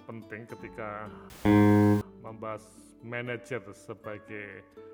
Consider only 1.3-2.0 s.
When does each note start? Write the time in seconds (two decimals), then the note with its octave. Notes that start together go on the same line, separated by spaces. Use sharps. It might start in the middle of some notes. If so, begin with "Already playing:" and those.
1.45 G#2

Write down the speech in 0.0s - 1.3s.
penting ketika